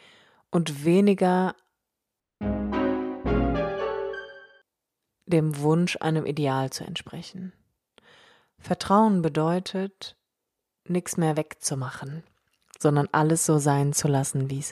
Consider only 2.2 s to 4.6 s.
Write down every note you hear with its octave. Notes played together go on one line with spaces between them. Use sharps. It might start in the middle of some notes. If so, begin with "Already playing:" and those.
C2 G#2 G#3
C4 D#4 F#4 C#5 G5 B5
A#1 B2 E3 G#3 C#4 F5
G4 D5 G#5
G4 A4 C#5 F#6
G6